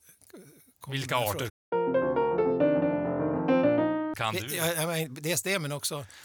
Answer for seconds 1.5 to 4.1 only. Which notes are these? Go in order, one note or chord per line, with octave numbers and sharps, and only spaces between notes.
F3 A#4
C3
C5
D2
D2 A#4
F3
A4
C3
D#3 D4
F2
D4
F1
F1
D#3
F2
F3 C4
A#2 D4
A#1 D#4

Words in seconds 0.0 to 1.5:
eh, Vilka arter frågan?